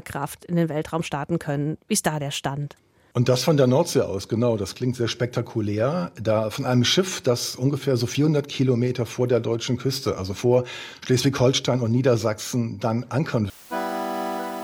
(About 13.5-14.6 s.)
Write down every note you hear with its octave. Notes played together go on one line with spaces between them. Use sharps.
G3 B3 E4 B4
B4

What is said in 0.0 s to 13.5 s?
Kraft in den Weltraum starten können. Wie ist da der Stand? Und das von der Nordsee aus, genau. Das klingt sehr spektakulär. Da von einem Schiff, das ungefähr so 400 Kilometer vor der deutschen Küste, also vor Schleswig-Holstein und Niedersachsen, dann ankern